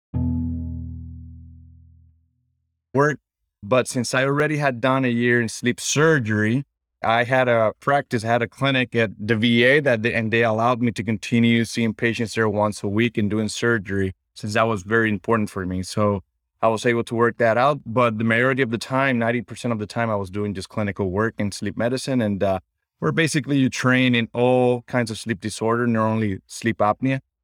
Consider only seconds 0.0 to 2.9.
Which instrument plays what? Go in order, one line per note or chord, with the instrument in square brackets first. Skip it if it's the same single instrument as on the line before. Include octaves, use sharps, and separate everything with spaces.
[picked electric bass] E2 B2